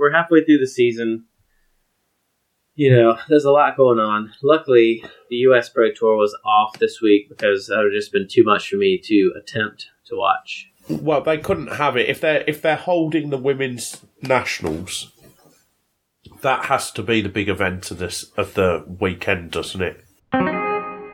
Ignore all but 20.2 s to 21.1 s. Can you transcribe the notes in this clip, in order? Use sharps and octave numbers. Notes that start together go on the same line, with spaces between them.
C4
F#3
D#4
G#4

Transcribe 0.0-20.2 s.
We're halfway through the season. You know, there's a lot going on. Luckily, the U.S. Pro Tour was off this week because that would have just been too much for me to attempt to watch. Well, they couldn't have it if they're if they're holding the women's nationals. That has to be the big event of this of the weekend, doesn't it?